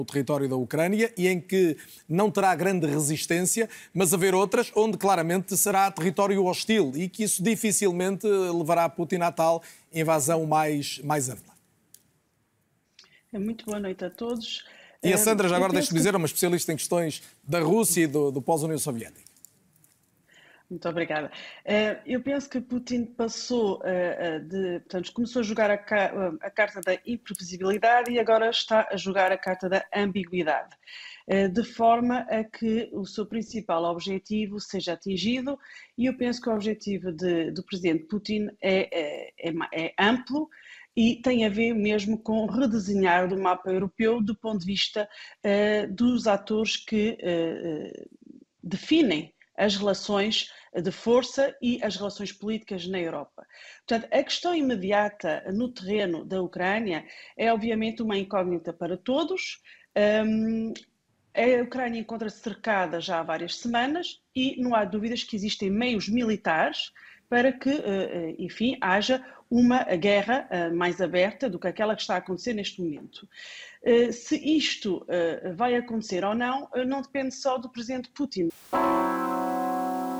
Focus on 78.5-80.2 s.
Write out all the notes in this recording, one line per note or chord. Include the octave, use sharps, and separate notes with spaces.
F#3 C4 E4 A5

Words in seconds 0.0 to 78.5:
território da Ucrânia e em que não terá grande resistência, mas haver outras onde claramente será território hostil e que isso dificilmente levará Putin a tal invasão mais, mais ampla. Muito boa noite a todos. E a Sandra, já agora deixe-me dizer, é uma especialista em questões da Rússia e do, do pós-União Soviética. Muito obrigada. Eh, eu penso que Putin passou eh, eh, de. Portanto, começou a jogar a, carta da imprevisibilidade e agora está a jogar a carta da ambiguidade de forma a que o seu principal objetivo seja atingido, e eu penso que o objetivo de, do presidente Putin é, é, é, é, amplo e tem a ver mesmo com redesenhar o mapa europeu do ponto de vista uh, dos atores que uh, definem as relações de força e as relações políticas na Europa. Portanto, a questão imediata no terreno da Ucrânia é obviamente uma incógnita para todos. Um, a Ucrânia encontra-se cercada já há várias semanas e não há dúvidas que existem meios militares para que, eh, eh, enfim, haja uma guerra eh, mais aberta do que aquela que está a acontecer neste momento. Se isto vai acontecer ou não, não depende só do presidente Putin.